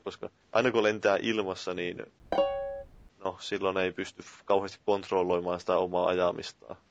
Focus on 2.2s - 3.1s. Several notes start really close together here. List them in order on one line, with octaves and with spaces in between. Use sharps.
G5 F#5 C#5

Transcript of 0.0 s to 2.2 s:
koska aina kun lentää ilmassa, niin